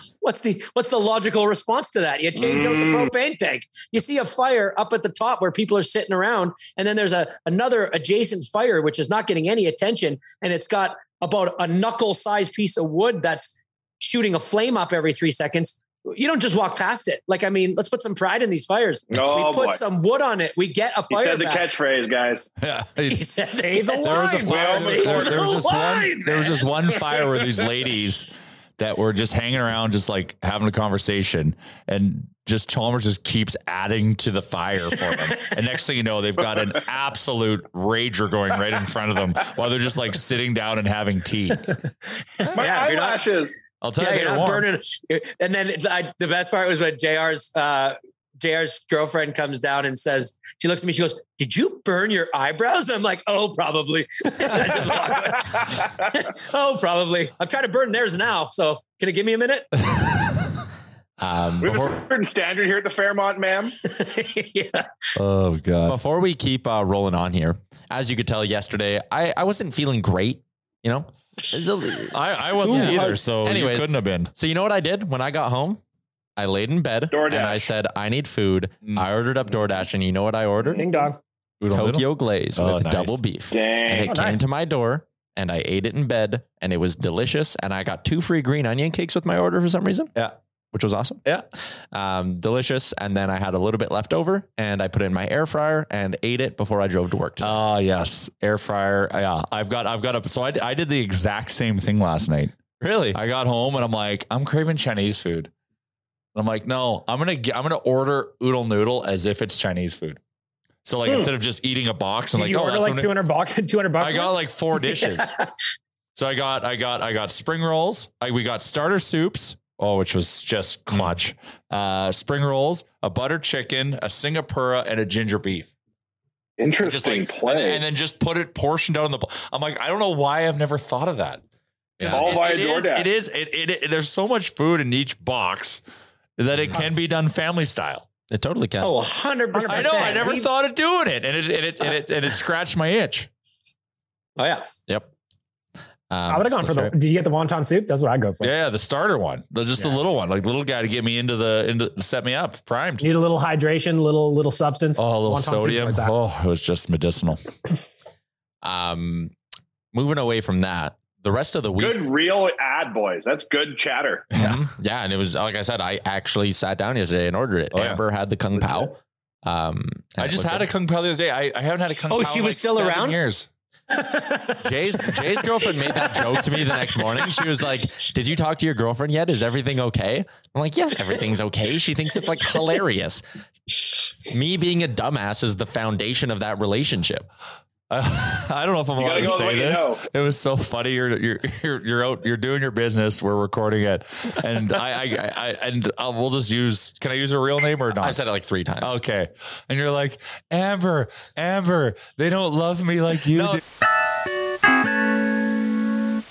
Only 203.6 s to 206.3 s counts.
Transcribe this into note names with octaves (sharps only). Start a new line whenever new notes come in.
D#5 E5 F#5 A5 E6
F#4 D5
C4 E4 F#4 G#4
A3 C#4 B4 C#5 A5